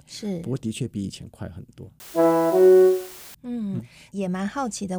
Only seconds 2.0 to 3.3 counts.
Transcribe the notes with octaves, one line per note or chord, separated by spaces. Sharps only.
E3 E4
F#3 F#4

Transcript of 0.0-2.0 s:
是，不过的确比以前快很多。